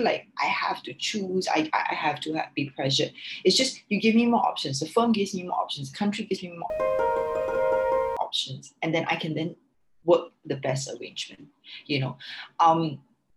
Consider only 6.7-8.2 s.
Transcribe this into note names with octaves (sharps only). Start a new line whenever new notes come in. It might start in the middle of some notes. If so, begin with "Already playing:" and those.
Already playing: D#5
C5
A#4
C5
D#5
A#4
C5
A#4
C5